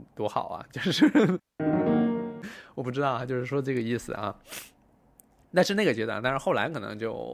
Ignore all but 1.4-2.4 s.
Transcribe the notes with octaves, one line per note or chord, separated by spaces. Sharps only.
D#3
D3
F#3
D#3
A#3